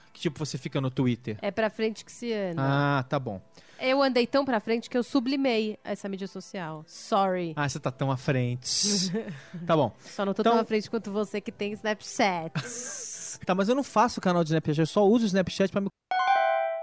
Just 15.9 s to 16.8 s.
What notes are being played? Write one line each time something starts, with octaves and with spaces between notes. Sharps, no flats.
F#5
C6
G5
E5